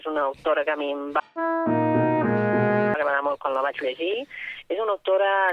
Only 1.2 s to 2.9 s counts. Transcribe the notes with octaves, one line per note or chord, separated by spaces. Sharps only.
E4
A#2 D#4
B2
A#2 G#3
B2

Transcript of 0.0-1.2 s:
és una autora que a mi em va